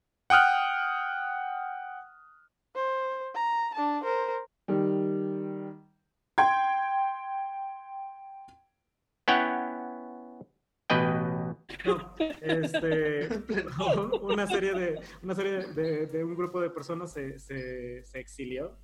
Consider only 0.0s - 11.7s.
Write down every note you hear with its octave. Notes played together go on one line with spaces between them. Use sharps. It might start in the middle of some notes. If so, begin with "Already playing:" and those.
F#5 G5 D#6 F6 F#6
C5
A#5
D4 A5
A#4 C5
D#3 G3
G5 C6 G#6
B3 C#4 E4 C#5 F#5 G5
A1 B2 B4 D#5 G5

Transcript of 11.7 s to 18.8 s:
No, este, una serie de, una serie de, de un grupo de personas se, se, se exilió